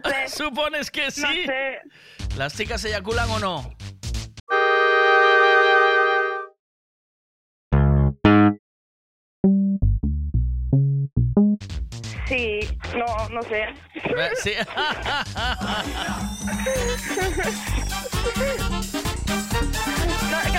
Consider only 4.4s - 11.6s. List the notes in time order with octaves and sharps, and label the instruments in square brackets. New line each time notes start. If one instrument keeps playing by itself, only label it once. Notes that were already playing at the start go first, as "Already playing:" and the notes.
[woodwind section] G4 G#4 A#4 D#5 G5 D6
[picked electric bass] C#2
G#2
[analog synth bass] G3
G#1
D2
B1
C#3
B1
G#3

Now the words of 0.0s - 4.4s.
sé. ¿Supones que sí? No sé. ¿Las chicas eyaculan o no?